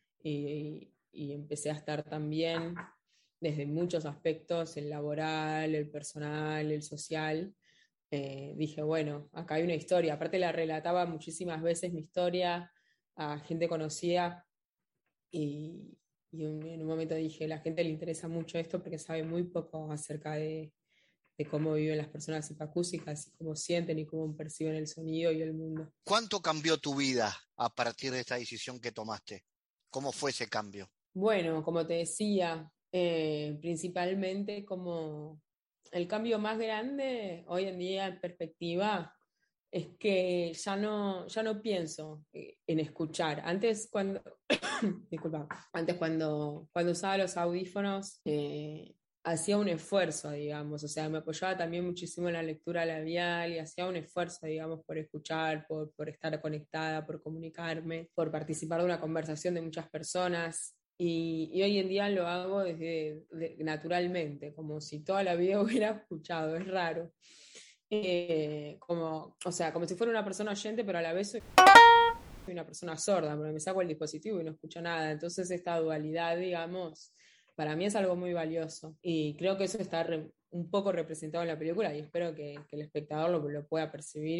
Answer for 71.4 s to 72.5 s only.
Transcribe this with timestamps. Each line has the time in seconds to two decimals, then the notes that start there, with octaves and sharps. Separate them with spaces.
71.58 F#4
71.67 G4
71.75 A#4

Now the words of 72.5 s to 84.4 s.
una persona sorda, porque me saco el dispositivo y no escucho nada. Entonces esta dualidad, digamos, para mí es algo muy valioso. Y creo que eso está un poco representado en la película y espero que, el espectador lo, lo, pueda percibir